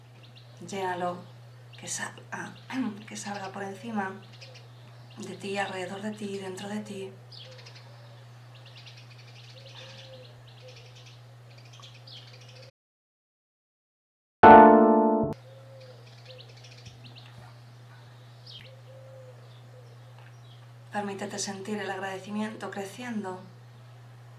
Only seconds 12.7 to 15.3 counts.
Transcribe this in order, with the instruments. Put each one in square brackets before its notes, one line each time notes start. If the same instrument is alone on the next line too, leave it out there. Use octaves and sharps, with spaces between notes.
[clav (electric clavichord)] A3 A#3 D4 F4 A4 F#5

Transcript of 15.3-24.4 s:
Permítete sentir el agradecimiento creciendo.